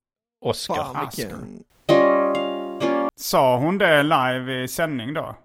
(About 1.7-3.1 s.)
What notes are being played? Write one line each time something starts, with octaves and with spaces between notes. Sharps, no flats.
G3 C#4 F4 D#5
F5
G3 A#3 C#4 F4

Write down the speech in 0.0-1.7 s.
Oscar. Fan vilken...